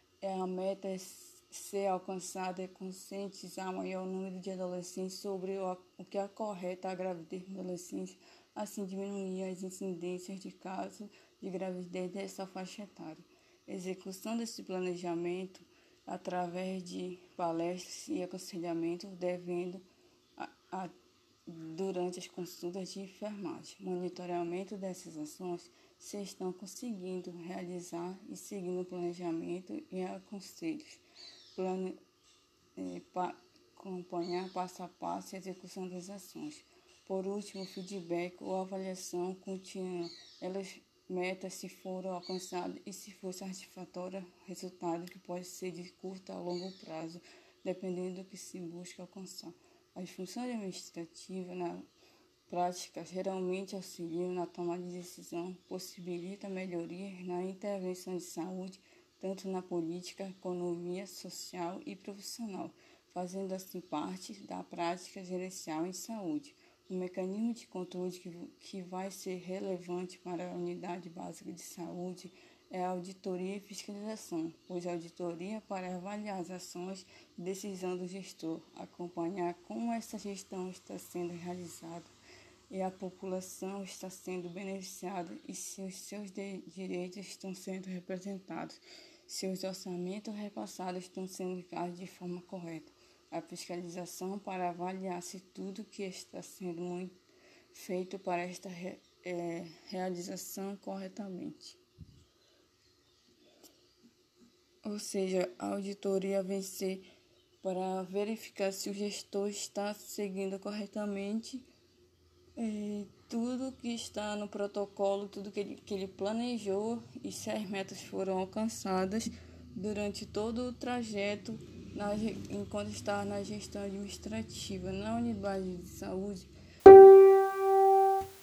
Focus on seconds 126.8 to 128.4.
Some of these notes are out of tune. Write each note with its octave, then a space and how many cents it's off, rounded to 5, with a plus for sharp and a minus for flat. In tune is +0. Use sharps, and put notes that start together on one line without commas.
G4 -20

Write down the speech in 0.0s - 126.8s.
é a meta ser alcançada e conscientizar maior número de adolescentes sobre o, o que acorreta a gravidez na adolescência, assim diminuir as incidências de casos de gravidez dessa faixa etária. Execução desse planejamento através de palestras e aconselhamento, devendo a, a durante as consultas de enfermagem. Monitoramento dessas ações se estão conseguindo realizar e seguindo o planejamento e aconselhos. Plane, eh, pa, acompanhar passo a passo a execução das ações. Por último, feedback ou avaliação contínua. Elas metas se foram alcançadas e se for satisfatória, resultado que pode ser de curto a longo prazo, dependendo do que se busca alcançar. As funções administrativas na prática geralmente auxiliam na tomada de decisão, possibilitam melhorias na intervenção de saúde, tanto na política, economia, social e profissional, fazendo assim parte da prática gerencial em saúde. O mecanismo de controle que, que vai ser relevante para a unidade básica de saúde é a auditoria e fiscalização, pois a auditoria para avaliar as ações e decisão do gestor, acompanhar como essa gestão está sendo realizada e a população está sendo beneficiada e se os seus direitos estão sendo representados, se os orçamentos repassados estão sendo enviados de forma correta. A fiscalização para avaliar se tudo que está sendo feito para esta re, é, realização corretamente. Ou seja, a auditoria vem ser para verificar se o gestor está seguindo corretamente é, tudo que está no protocolo, tudo que ele, que ele planejou e se as metas foram alcançadas durante todo o trajeto na, enquanto está na gestão administrativa. Na unidade de saúde,